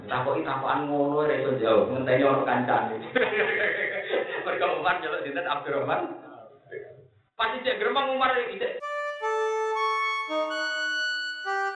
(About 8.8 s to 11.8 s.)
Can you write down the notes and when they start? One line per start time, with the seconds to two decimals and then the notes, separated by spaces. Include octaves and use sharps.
8.81 D5
9.22 A4
9.76 C#6
10.30 D#4
10.50 F#6
11.46 G4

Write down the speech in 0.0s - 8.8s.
Takoki takokan ngono ora iso jawab, ngenteni ono kancane. Mergo Umar nyeluk dinten Abdurrahman. Pasti cek geremang Umar iki